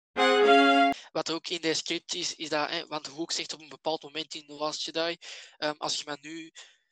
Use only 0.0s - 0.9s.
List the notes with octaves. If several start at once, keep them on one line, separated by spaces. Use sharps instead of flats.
C4 G#4 F#5
C#4 F5